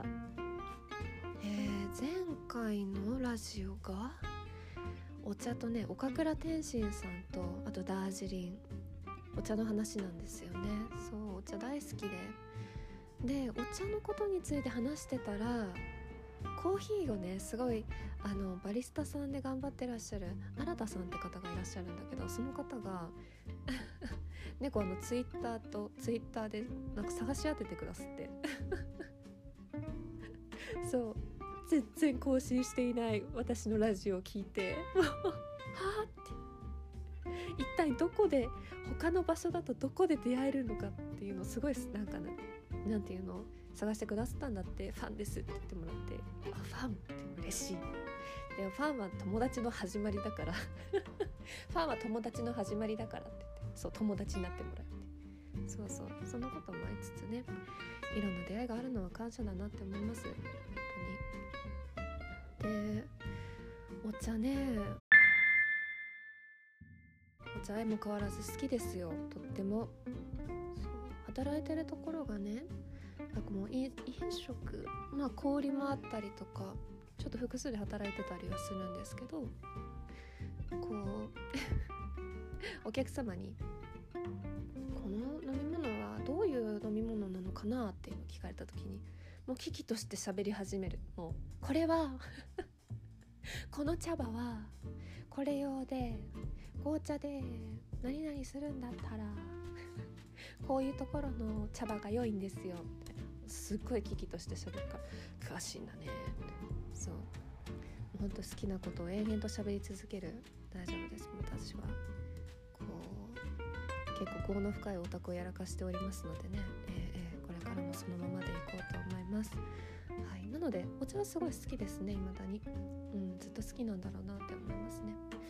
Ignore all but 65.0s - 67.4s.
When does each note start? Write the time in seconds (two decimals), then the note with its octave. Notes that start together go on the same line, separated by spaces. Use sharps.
65.12 A6 C7